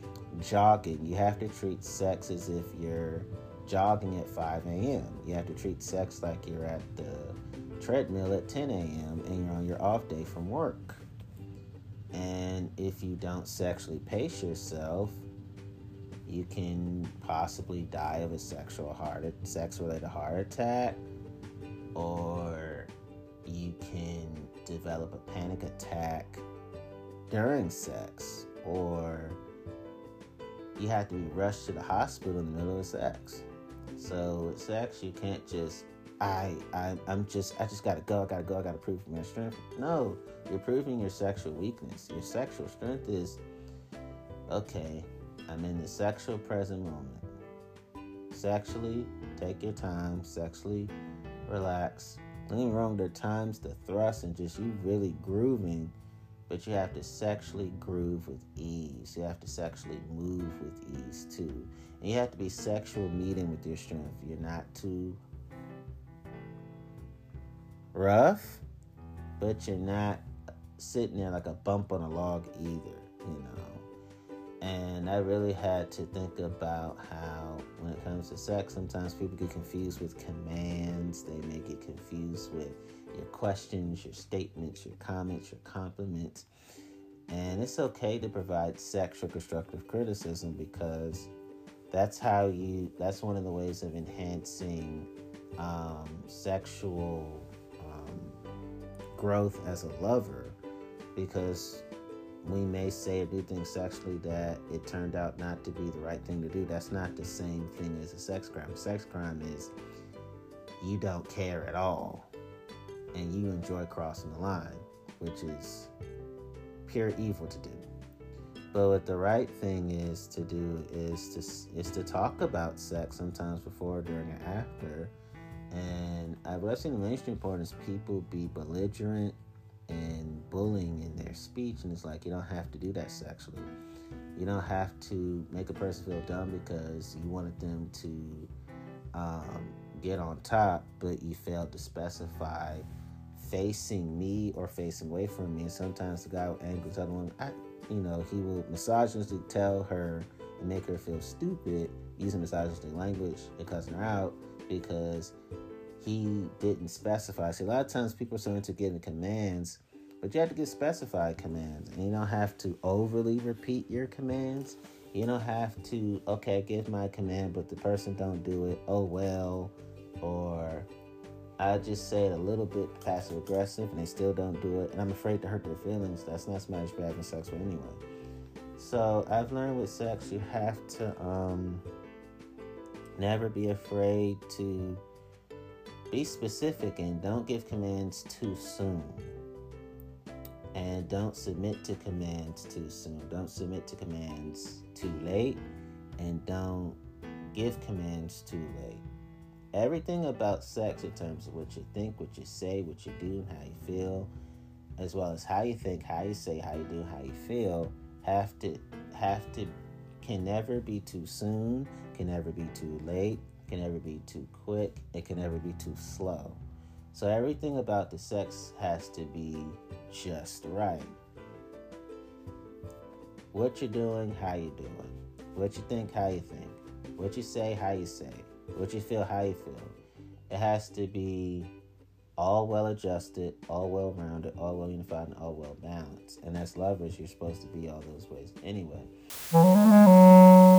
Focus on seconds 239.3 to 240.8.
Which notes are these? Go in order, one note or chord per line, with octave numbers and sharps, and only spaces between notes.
E3
F#3
G#3
A3
G#3
F#3